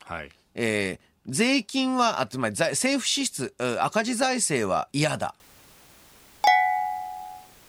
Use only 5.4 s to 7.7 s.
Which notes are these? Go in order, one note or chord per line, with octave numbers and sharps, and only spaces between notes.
F#5 G#5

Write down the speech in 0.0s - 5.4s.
はいえー税金は、あつまり財政府支出、うん赤字財政は嫌だ。